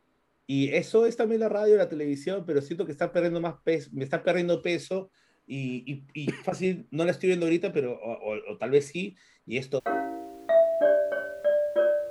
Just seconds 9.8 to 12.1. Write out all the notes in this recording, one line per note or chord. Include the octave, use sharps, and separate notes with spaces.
C#4 E4 G4 A#4 C#5 F5
E5
D4 G4 C#5 D5
C#5
D5
F4 A#4 C#5 D5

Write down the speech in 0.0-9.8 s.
y eso es también la radio y la televisión, pero siento que está perdiendo más peso, me está perdiendo peso y, y, fácil, no la estoy viendo ahorita, pero o, tal vez sí, y esto